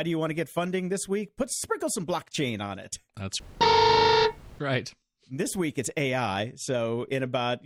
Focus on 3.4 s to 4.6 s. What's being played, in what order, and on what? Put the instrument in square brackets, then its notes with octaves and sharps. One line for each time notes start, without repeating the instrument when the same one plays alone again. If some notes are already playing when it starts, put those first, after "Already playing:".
[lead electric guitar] A4 A#4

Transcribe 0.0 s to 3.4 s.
do you want to get funding this week? Put sprinkle some blockchain on it. That's